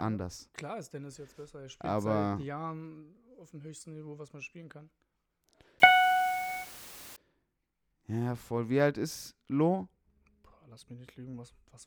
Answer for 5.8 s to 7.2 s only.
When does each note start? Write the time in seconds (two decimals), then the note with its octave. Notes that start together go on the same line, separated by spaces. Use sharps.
5.83 F#5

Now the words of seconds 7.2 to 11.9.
Ja, voll. Wie alt ist Lo? Boah, lass mich nicht lügen. Was, was